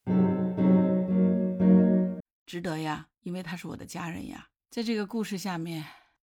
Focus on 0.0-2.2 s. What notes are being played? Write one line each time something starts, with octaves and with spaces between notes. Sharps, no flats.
C3 F#3 C4 D#4 A4
C3 F#3 C4 D#4 A4
F#3 A#3 D#4
F#3 A#3 D#4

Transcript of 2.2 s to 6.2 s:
：“值得呀，因为他是我的家人呀。”在这个故事下面，